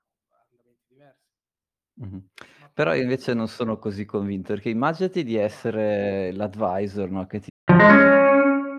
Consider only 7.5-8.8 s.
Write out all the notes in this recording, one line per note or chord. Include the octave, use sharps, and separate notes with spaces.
F3
G#3
C#4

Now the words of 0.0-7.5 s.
a andamenti diversi. Mm-hmm. Però io invece non sono così convinto, perché immaginati di essere l'advisor no, che ti